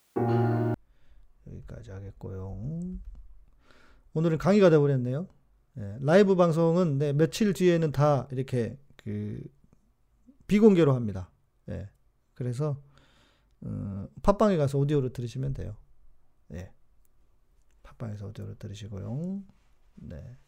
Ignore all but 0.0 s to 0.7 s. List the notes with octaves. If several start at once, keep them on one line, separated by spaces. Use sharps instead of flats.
A#2 F#4
F4
D#4
F4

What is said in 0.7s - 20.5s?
여기까지 하겠고요. 오늘은 강의가 되어버렸네요. 네, 라이브 방송은 네, 며칠 뒤에는 다 이렇게 그 비공개로 합니다. 네, 그래서 어, 팟빵에 가서 오디오로 들으시면 돼요. 네, 팟빵에서 오디오로 들으시고요. 네,